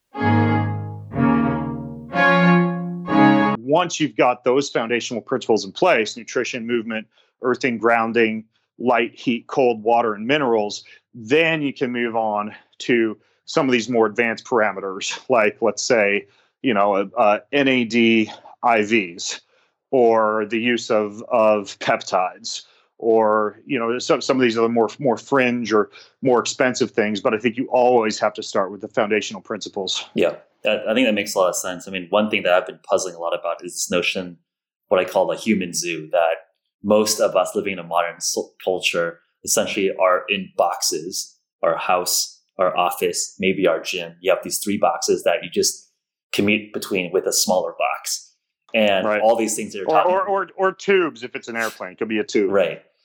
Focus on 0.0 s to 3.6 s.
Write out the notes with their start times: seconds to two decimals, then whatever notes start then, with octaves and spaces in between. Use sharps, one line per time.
0.16 G#2 D#3 A#3 C#4 G#4
1.13 D#2 C#3 A#3
2.12 F3 C#4 F4 C#5
3.08 C#3 G#3 D#4 G#4 C#5